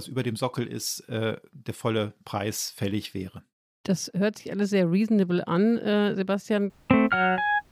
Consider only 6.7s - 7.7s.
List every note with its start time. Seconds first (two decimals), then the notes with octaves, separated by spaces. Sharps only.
6.91 A3 C4
7.12 F#3 F#5 F6
7.38 G#5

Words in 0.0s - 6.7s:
was über dem Sockel ist, äh, der volle Preis fällig wäre. Das hört sich alles sehr reasonable an, äh, Sebastian.